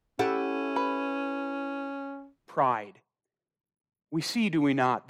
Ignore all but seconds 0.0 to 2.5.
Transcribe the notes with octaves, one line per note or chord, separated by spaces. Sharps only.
C#4 E4 G4 A4 F#5
B4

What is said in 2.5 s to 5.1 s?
pride, we see, do we not,